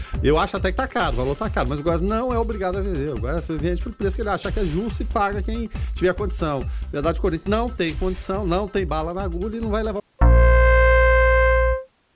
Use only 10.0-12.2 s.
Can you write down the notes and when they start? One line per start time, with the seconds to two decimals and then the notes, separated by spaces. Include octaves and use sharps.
10.21 A#1 C5